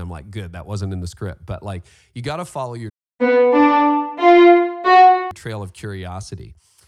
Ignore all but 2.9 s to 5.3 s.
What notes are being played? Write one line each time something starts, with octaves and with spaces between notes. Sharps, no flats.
B3
D4
F4
F#4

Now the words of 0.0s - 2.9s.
I'm like, "Good, that wasn't in the script." But like you got to follow your